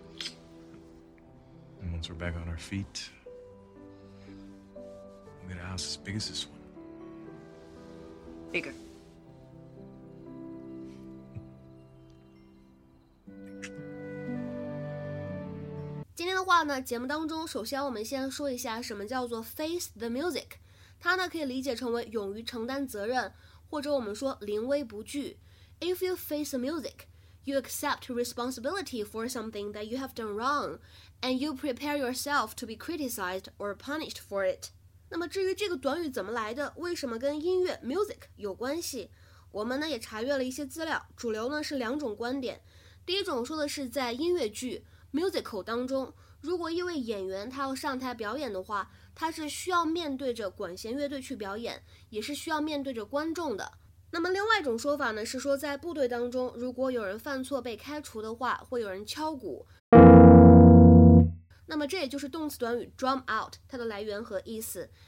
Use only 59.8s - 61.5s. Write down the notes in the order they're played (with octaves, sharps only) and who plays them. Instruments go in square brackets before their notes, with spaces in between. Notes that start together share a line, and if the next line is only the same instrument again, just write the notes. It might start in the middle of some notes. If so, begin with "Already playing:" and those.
[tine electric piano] F2 E3 A#3